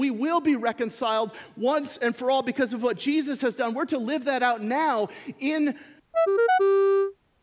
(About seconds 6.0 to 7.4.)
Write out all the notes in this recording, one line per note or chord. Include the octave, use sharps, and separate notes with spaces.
E5
G4
A#4
F#5
G4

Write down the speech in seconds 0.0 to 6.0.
we will be reconciled once and for all because of what Jesus has done. We're to live that out now in